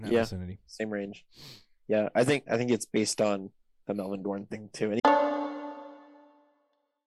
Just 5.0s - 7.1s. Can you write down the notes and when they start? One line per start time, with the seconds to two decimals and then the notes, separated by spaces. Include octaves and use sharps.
5.05 D4 C#5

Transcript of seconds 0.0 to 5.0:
that Yeah. vicinity. same range. Yeah, I think I think it's based on the Melvin Gordon thing too. And